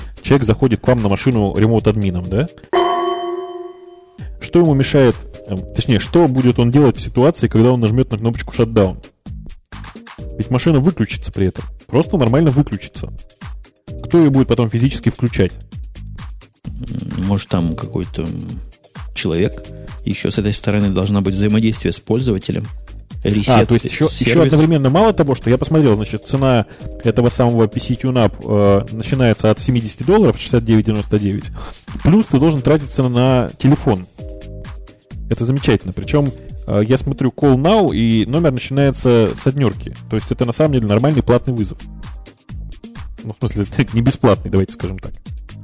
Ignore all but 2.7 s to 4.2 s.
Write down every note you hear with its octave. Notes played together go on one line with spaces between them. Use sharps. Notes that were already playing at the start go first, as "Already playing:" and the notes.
F4 F#4 F5 C#6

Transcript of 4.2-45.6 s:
Что ему мешает, точнее, что будет он делать в ситуации, когда он нажмет на кнопочку shutdown? Ведь машина выключится при этом, просто нормально выключится. Кто ее будет потом физически включать? Может, там какой-то человек, еще с этой стороны должна быть взаимодействие с пользователем. Ресет, А, то есть еще, еще одновременно мало того, что я посмотрел, значит, цена этого самого PC TuneUp э, начинается от 70 долларов, 69,99, плюс ты должен тратиться на телефон. Это замечательно. Причем э, я смотрю Call Now, и номер начинается с однерки. То есть это на самом деле нормальный платный вызов. Ну, в смысле, не бесплатный, давайте скажем так.